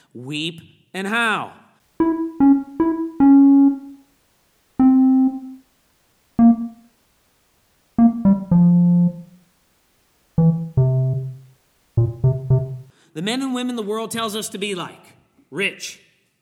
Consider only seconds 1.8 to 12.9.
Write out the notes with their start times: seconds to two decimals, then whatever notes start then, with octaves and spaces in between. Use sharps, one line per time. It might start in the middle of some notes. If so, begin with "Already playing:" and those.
2.00 E4
2.40 C#4
2.80 E4
3.20 C#4
4.79 C4
6.39 A#3
7.98 A#3
8.25 G3
8.51 F3
10.38 E3
10.77 C3
11.97 A#2
12.24 C3
12.50 C3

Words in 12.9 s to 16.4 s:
The men and women the world tells us to be like rich.